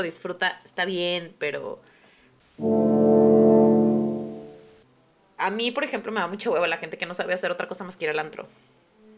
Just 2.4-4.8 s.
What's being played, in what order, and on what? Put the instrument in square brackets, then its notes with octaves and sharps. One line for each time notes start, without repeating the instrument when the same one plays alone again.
[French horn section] G#2 D3 F3 A3